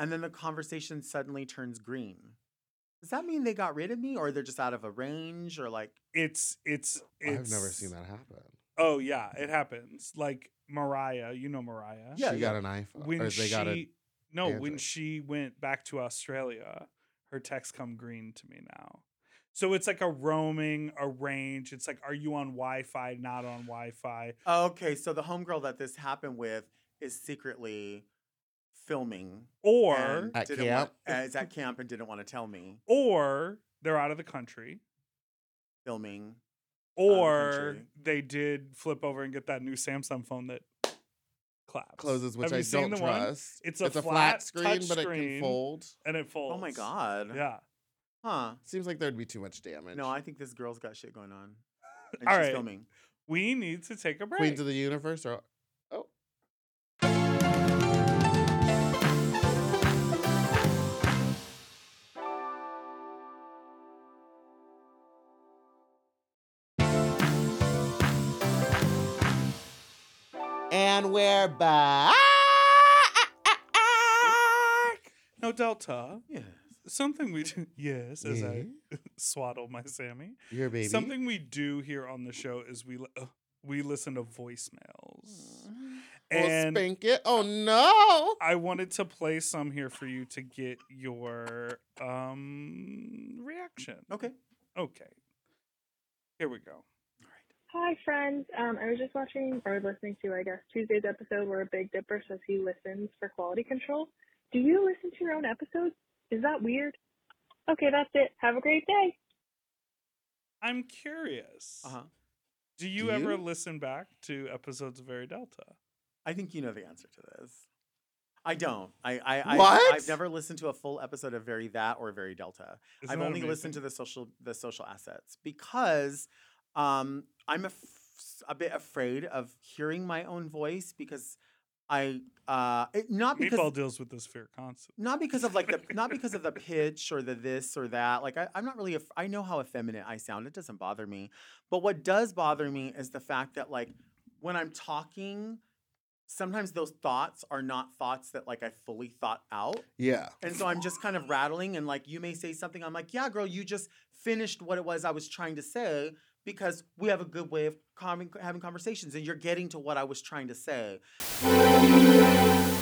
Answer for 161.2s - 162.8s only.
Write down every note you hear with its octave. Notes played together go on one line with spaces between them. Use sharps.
F#2 C4 A4 B4 G5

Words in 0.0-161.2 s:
and then the conversation suddenly turns green? Does that mean they got rid of me, or they're just out of a range, or like? It's it's it's. I've never seen that happen. Oh yeah, it happens. Like Mariah, you know Mariah. Yeah, she got an iPhone. When or she they got a no, when she went back to Australia, her texts come green to me now. So it's like a roaming, a range. It's like, are you on Wi-Fi? Not on Wi-Fi. Okay, so the homegirl that this happened with is secretly filming Or and At didn't camp? Want, uh, is at camp and didn't want to tell me or they're out of the country. filming. Or country. they did flip over and get that new Samsung phone that claps. closes, which Have I you seen don't the one? trust. It's a flat, flat screen, touch but it screen. can fold. and it folds. Oh my god. Yeah. Huh. Seems like there'd be too much damage. No, I think this girl's got shit going on. And All she's right. filming. We need to take a break. Queens of the Universe or And we're back. no, Delta. Yes. Something we do. Yes, as I swaddle my Sammy. Your baby. Something we do here on the show is we uh, we listen to voicemails, We'll and spank it. Oh no. I wanted to play some here for you to get your um reaction. Okay. Okay. Here we go. Hi, friends. Um, I was just watching or listening to, I guess, Tuesday's episode where Big Dipper says he listens for quality control. Do you listen to your own episodes? Is that weird? Okay, that's it. Have a great day. I'm curious. Uh huh. Do you Do ever you? listen back to episodes of Very Delta? I think you know the answer to this. I don't. I, I, What? I I've never listened to a full episode of Very That or Very Delta. Isn't I've only amazing? listened to the social the social assets because um, I'm a, f- a bit afraid of hearing my own voice because I uh, it, not because Meatball deals with this fear constantly. not because of like the not because of the pitch or the this or that like I, i'm not really aff- i know how effeminate i sound it doesn't bother me but what does bother me is the fact that like when i'm talking sometimes those thoughts are not thoughts that like i fully thought out Yeah. and so i'm just kind of rattling and like you may say something i'm like yeah girl you just finished what it was i was trying to say because we have a good way of com- having conversations and you're getting to what i was trying to say